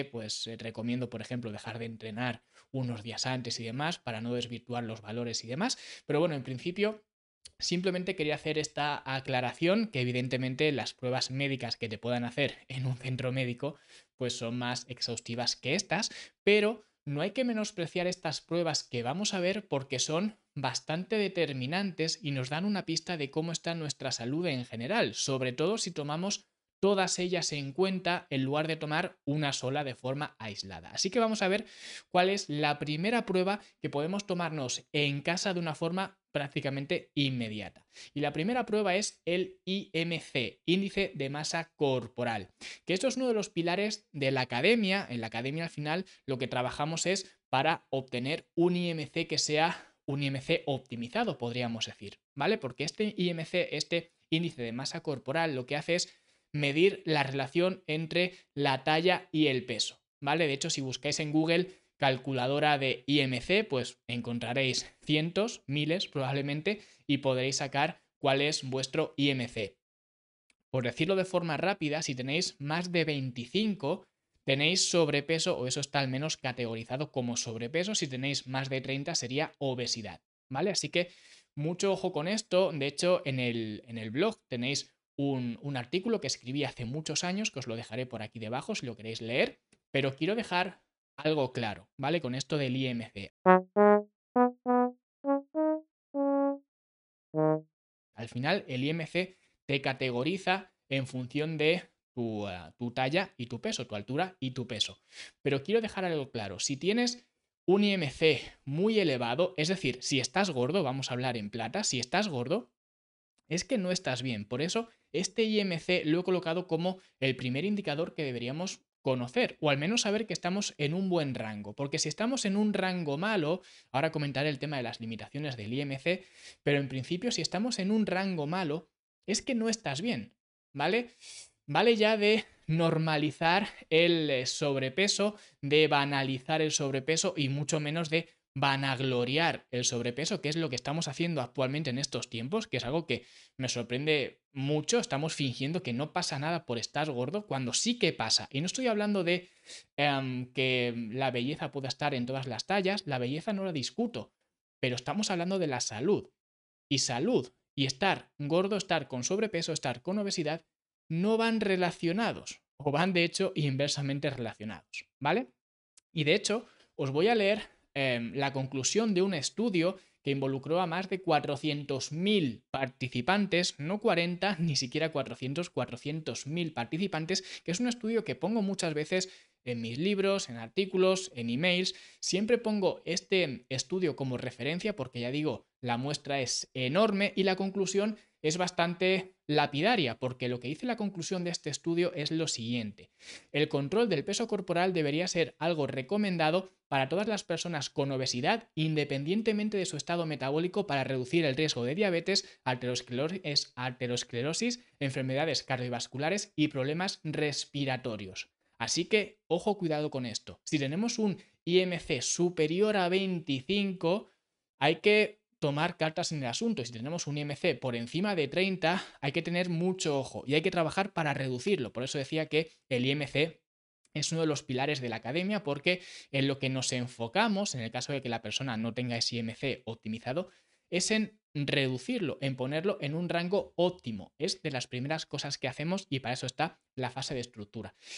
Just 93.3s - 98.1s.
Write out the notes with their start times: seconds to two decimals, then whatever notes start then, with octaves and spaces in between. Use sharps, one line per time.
93.46 F#3
93.76 G#3
94.36 B3
94.66 B3
95.26 C#4
95.55 D#4
96.15 C#4
97.35 D#3